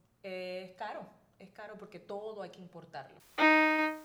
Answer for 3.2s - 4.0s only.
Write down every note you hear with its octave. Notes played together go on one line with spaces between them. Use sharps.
D#4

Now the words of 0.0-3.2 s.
es caro. Es caro porque todo hay que importarlo.